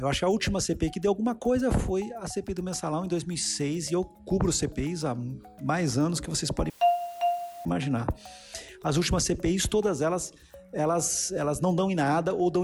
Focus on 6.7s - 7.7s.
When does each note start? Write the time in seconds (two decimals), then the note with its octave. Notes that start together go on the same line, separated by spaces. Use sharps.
6.81 F5
7.21 F5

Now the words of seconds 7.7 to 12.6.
imaginar. As últimas CPIs, todas elas, elas, elas não dão em nada ou dão